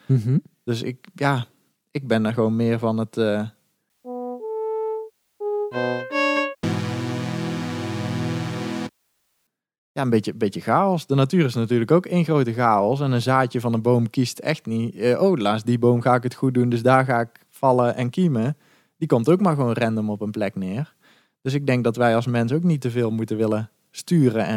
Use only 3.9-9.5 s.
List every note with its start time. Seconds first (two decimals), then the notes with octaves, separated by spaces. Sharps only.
4.06 B3
4.42 A4
5.41 G#4
5.73 B2 C5
6.12 D4 C#5
6.63 G#2 B2 E3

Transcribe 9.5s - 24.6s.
ja, een beetje, beetje chaos. De natuur is natuurlijk ook één grote chaos. En een zaadje van een boom kiest echt niet, eh, oh, laatst die boom ga ik het goed doen, dus daar ga ik vallen en kiemen. Die komt ook maar gewoon random op een plek neer. Dus ik denk dat wij als mens ook niet te veel moeten willen sturen en